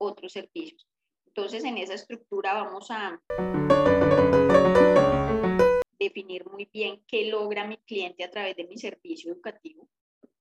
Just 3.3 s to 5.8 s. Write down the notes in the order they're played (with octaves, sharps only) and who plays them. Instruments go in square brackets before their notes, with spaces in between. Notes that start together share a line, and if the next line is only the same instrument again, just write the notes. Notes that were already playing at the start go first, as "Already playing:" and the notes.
Already playing: [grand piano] B4 D5
F#3
D3
D4 C#5
F#2 B4 D5
D3 B4 D5
C#5
F#2 B4
C#3 B4
F#3 D5
C#5
F#3
B4 D5
D4
C#2 C#5
C#2
A3
F#3
B4